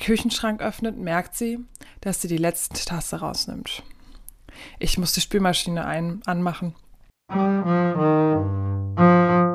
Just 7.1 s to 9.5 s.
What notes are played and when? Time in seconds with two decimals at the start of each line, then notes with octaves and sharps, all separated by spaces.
7.31 G3
7.65 F3
7.98 D#3
8.32 G2
8.97 F3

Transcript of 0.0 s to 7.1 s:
Küchenschrank öffnet, merkt sie, dass sie die letzte Tasse rausnimmt. Ich muss die Spülmaschine ein anmachen,